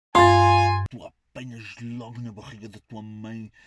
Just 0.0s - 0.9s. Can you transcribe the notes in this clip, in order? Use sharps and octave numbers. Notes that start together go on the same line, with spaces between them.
G2 F4 G#5 C6 A6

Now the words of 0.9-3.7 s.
tu apanhas logo na barriga da tua mãe,